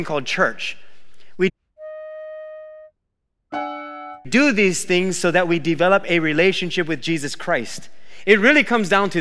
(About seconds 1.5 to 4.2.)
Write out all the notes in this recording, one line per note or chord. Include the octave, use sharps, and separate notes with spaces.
D#5
D4 F#5 G#5 E6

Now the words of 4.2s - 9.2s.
do these things so that we develop a relationship with Jesus Christ. It really comes down to